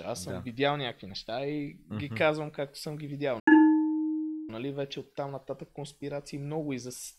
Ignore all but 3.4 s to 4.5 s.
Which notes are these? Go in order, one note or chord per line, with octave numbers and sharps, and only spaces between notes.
D#4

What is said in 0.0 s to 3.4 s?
Аз съм да. видял някакви неща и ги казвам както съм ги видял.